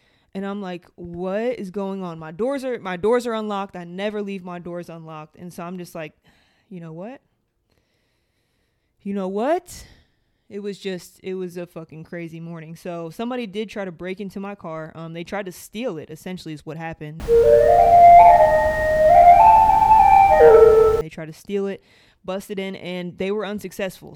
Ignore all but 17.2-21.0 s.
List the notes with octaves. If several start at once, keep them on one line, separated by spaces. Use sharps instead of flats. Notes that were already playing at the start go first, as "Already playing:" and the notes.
A#4
D5
D#5
F5
G5
F5
A5
D#5
D#5
D#5
F5
G5
F5
G5
A5
G5
A5
G5
D#5
A#4
A4
A4